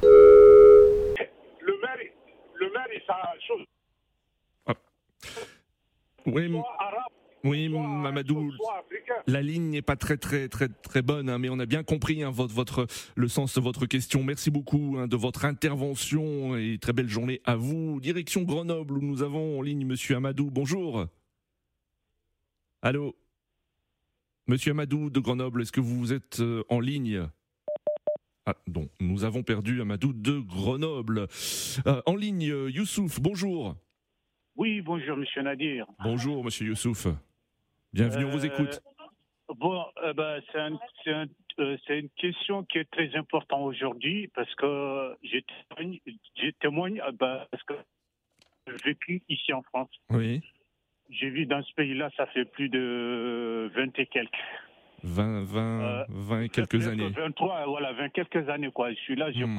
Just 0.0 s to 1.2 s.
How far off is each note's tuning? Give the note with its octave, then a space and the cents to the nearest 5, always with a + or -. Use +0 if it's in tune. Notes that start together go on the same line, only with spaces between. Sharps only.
G#4 +0 B4 +0